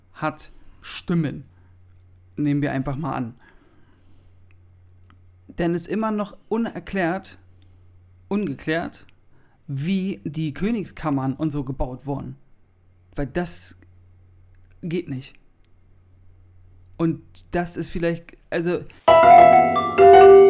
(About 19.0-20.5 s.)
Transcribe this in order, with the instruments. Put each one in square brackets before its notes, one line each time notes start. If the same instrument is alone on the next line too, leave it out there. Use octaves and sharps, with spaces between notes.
[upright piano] E5 [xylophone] B5
[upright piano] F5
[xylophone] F#5
[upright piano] E5
[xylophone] F#5
D6
[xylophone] G4 [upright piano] F5
[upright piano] F#5
[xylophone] G4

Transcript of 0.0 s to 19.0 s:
hat, stimmen, nehmen wir einfach mal an, denn es immer noch unerklärt, ungeklärt, wie die Königskammern und so gebaut wurden. Weil das geht nicht. Und das ist vielleicht, also